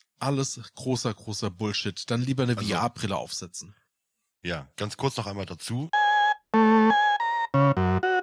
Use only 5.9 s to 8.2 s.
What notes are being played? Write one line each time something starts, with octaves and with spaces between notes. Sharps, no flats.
G#5
A3
G#5
A#5
C#3
F#2
F#4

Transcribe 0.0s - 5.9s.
Alles großer, großer Bullshit. Dann lieber eine Also- VR-Brille aufsetzen. Ja, ganz kurz noch einmal dazu.